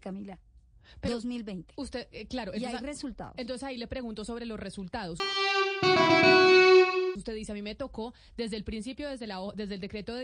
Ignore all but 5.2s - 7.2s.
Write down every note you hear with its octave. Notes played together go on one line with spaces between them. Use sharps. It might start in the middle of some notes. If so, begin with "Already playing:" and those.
Already playing: G4
F#4
E4
E4
F#4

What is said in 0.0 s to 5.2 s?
Camila. 2020. Usted, eh, claro. Y hay resultados. Entonces ahí le pregunto sobre los resultados.